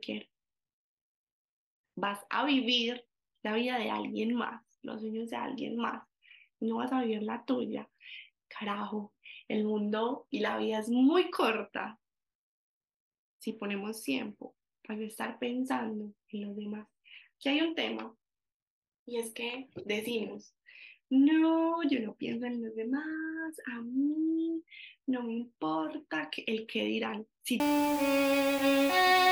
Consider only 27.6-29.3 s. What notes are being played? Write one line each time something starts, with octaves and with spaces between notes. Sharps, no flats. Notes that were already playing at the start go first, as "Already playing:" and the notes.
Already playing: D4
C#4
C#4
F#4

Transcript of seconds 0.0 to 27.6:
quiero. Vas a vivir la vida de alguien más, los sueños de alguien más, no vas a vivir la tuya. Carajo, el mundo y la vida es muy corta si ponemos tiempo para estar pensando en los demás. Aquí hay un tema y es que decimos, no, yo no pienso en los demás, a mí no me importa que, el que dirán, sí